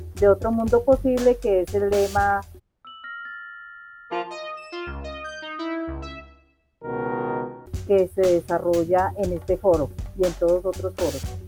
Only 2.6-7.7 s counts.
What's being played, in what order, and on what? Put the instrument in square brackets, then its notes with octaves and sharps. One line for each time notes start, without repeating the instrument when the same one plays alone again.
[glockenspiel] E6 F#7
F6 A#6
A6
[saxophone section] F3 A#3 F4
[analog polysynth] D#5
E7
F4
C#2
D#5
G6
D#4
E4
C#2
E5
[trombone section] C#2 B2 D#3 A#4